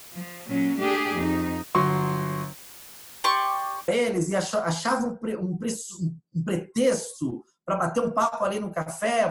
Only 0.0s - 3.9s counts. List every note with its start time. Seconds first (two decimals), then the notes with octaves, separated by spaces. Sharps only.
0.15 F3
0.48 A#2 F#3 C#4
0.80 A3 D4 G4 G#4
1.15 F2 D#4
1.75 G1 F#3 C6 C#6
3.24 G4 D5 C6 C#6